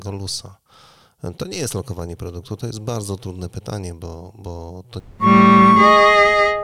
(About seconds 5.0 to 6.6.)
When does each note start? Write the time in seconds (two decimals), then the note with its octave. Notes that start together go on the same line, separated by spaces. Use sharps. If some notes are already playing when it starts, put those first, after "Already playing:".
5.21 A2 G3 C#6
5.79 G#4 D#5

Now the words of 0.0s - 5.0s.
Galusa? To nie jest lokowanie produktu, to jest bardzo trudne pytanie, bo, bo to